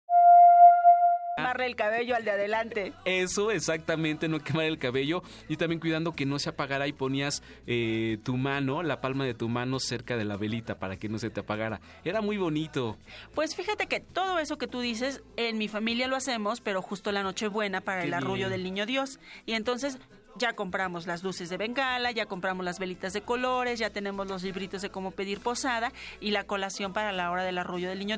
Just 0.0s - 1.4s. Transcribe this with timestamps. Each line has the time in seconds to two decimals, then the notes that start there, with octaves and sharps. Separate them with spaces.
0.10 F5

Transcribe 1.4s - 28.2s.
No quemarle el cabello al de adelante. Eso, exactamente, no quemar el cabello y también cuidando que no se apagara y ponías eh, tu mano, la palma de tu mano cerca de la velita para que no se te apagara. Era muy bonito. Pues fíjate que todo eso que tú dices, en mi familia lo hacemos, pero justo la noche buena para el arrullo del niño Dios. Y entonces ya compramos las luces de bengala, ya compramos las velitas de colores, ya tenemos los libritos de cómo pedir posada y la colación para la hora del arroyo del niño